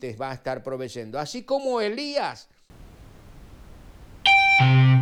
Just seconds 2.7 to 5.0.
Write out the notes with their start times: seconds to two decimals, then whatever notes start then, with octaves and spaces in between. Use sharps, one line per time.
4.27 G5
4.61 C3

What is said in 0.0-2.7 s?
te va a estar proveyendo. Así como Elías.